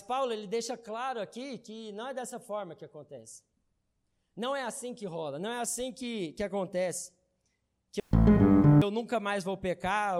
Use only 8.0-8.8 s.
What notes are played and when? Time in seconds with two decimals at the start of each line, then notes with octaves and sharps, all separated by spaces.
8.13 A1
8.27 G#3
8.40 G2
8.64 D3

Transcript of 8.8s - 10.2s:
eu nunca mais vou pecar,